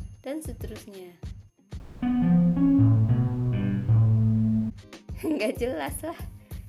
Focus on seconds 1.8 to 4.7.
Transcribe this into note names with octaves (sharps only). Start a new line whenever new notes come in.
B3
F3
C#4
A2
B2
G2
A2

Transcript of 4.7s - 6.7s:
nggak jelas lah